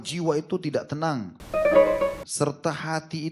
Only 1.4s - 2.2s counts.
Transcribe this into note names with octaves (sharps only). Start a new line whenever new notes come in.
D#5
D5
D#4 G#4 B4 C#5
C5
C#5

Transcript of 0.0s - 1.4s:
jiwa itu tidak tenang